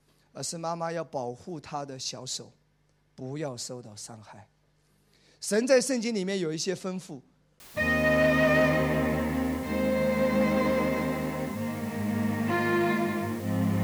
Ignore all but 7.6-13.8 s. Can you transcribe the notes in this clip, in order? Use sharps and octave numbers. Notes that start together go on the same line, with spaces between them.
D#2 D#3 C4 D#5
D#2 D#3 G#3 C4 C5
G#2 D#3 A#3
F4
G#2 F3 C4